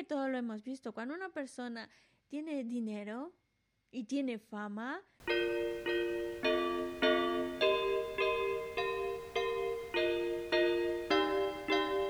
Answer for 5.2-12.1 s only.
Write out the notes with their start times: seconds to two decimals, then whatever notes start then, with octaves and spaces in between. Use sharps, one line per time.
5.28 F4 A#4 D5
5.86 F4 A#4 D5
6.43 C4 F4 A4 D#5
7.02 C4 F4 A4 D#5
7.61 G4 A#4 D#5
8.18 G4 A#4 D#5
8.77 G4 A#4 F5
9.36 G4 A#4 F5
9.94 F4 A#4 D#5
10.52 F4 A#4 D#5
11.10 D#4 G4 D5 F5
11.68 D#4 G4 D5 F5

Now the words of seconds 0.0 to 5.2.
todo lo hemos visto, cuando una persona tiene dinero y tiene fama,